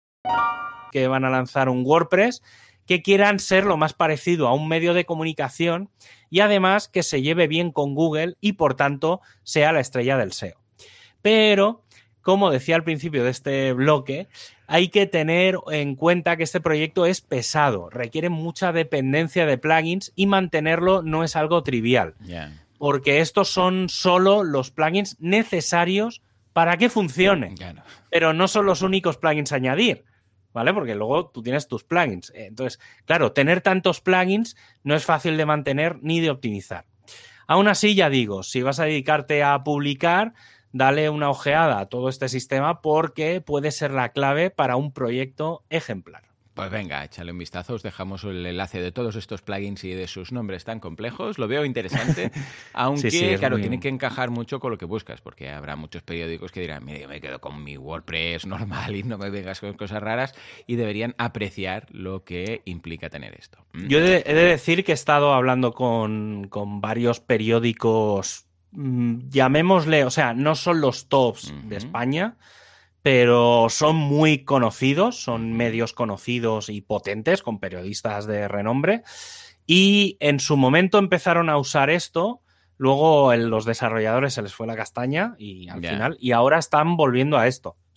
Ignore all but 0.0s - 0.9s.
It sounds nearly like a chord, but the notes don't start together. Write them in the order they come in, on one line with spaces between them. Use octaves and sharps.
F#5 A#5 F6 D6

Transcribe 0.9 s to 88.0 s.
que van a lanzar un WordPress que quieran ser lo más parecido a un medio de comunicación y además que se lleve bien con Google y por tanto sea la estrella del SEO. Pero, como decía al principio de este bloque, hay que tener en cuenta que este proyecto es pesado, requiere mucha dependencia de plugins y mantenerlo no es algo trivial. Porque estos son solo los plugins necesarios para que funcione. Pero no son los únicos plugins a añadir ¿vale? Porque luego tú tienes tus plugins. Entonces, claro, tener tantos plugins no es fácil de mantener ni de optimizar. Aún así, ya digo, si vas a dedicarte a publicar, dale una ojeada a todo este sistema porque puede ser la clave para un proyecto ejemplar. Pues venga, échale un vistazo. Os dejamos el enlace de todos estos plugins y de sus nombres tan complejos. Lo veo interesante, aunque, claro, tiene que encajar mucho con lo que buscas, porque habrá muchos periódicos que dirán, mira, yo me quedo con mi WordPress normal y no me vengas con cosas raras, y deberían apreciar lo que implica tener esto. ¿Mm? Yo he de, decir que he estado hablando con, con varios periódicos, mm, llamémosle, o sea, no son los tops de España, pero son muy conocidos, son medios conocidos y potentes, con periodistas de renombre. Y en su momento empezaron a usar esto, luego los desarrolladores se les fue la castaña y al final, y ahora están volviendo a esto. O